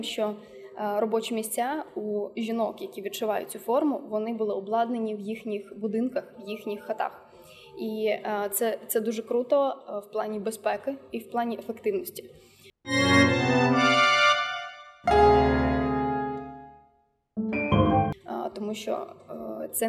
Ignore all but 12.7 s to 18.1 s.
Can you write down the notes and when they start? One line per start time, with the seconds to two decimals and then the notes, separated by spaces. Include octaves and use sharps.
12.87 F#2 A#2 C#4 C5 C6 A#6
13.24 C3 B3 A5
13.72 D5 F5 F#5 D6
15.07 D2 C3 G#4 F5
17.37 A3
17.52 D4 D7 D#7
17.71 G#1 D2 C6 G7
17.91 G5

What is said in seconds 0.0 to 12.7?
що робочі місця у жінок, які відшивають цю форму, вони були обладнані в їхніх будинках, в їхніх хатах. І це, це дуже круто в плані безпеки і в плані ефективності.